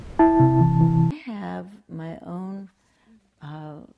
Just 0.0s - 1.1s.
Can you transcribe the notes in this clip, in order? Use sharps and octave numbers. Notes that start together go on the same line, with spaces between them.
E4 A5
C3
E3
E3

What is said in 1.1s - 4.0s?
have my own uh,